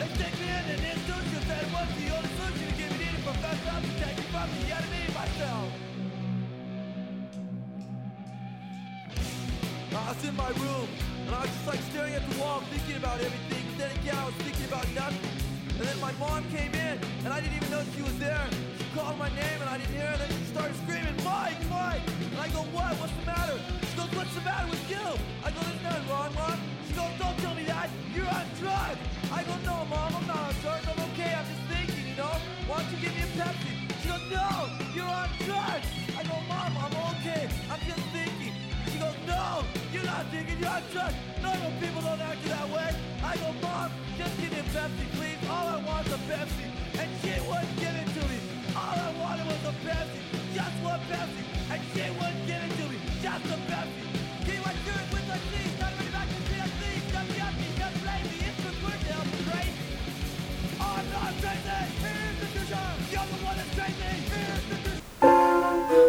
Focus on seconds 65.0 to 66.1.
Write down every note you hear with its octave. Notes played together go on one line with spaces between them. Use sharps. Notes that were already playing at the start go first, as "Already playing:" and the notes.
C#4 F4 C5 A5
E4 B4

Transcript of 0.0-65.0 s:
They stick me in an institution that was the only solution to give me the professor to take me from the enemy myself. I was in my room and I was just like staring at the wall thinking about everything. But then again, I was thinking about nothing. And then my mom came in and I didn't even know she was there. She called my name and I didn't hear her. And then she started screaming, Mike, Mike. And I go, what? What's the matter? She goes, what's the matter with you? I go, there's nothing wrong, mom. Goes, don't tell me that. You're on drugs. I go, no, mom, I'm not on drugs. I'm okay. I'm just thinking, you know. Why don't you give me a Pepsi? She goes, no, you're on drugs. I go, mom, I'm okay. I'm just thinking. She goes, no, you're not thinking, you're on drugs. Normal people don't act that way. I go, mom, just give me a Pepsi, please. All I want is a Pepsi. And she wouldn't give it to me. All I wanted was a Pepsi. Just one Pepsi. And she wouldn't give it to me. Just a Pepsi. He was good with the seeds. Vision. You're the one that's crazy. Here's the.